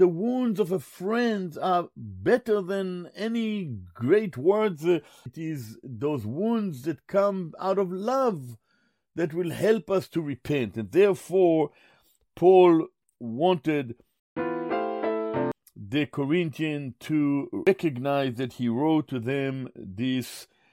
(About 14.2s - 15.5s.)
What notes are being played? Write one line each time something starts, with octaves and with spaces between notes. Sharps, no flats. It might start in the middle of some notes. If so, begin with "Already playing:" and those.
E3 B3 F4
A3 E4 G4 C5 F5
A3 E4 A4 E5
C3 F3 A3 D4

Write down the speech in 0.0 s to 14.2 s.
The wounds of a friend are better than any great words. It is those wounds that come out of love that will help us to repent. And therefore, Paul wanted